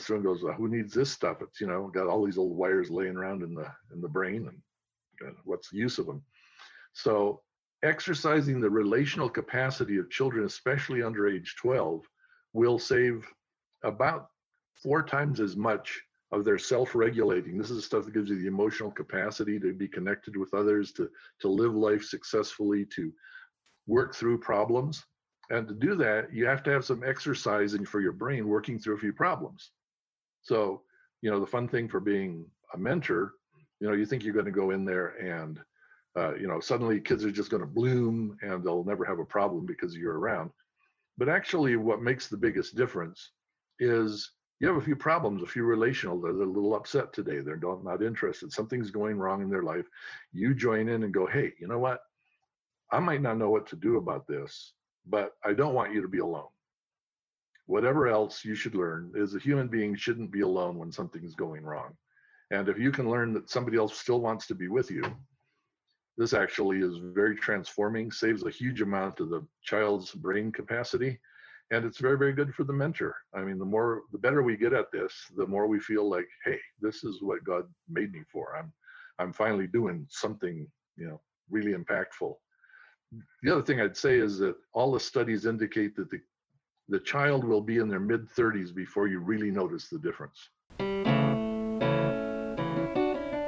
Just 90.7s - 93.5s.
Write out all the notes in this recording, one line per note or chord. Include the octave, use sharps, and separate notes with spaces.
G3
D2 C#3 E3 A3
D2 C#3 E3 A3 C#4
D2 C#3 E3 A3 C#4
C#4 E4
D4 F#4
C#4 E4
D4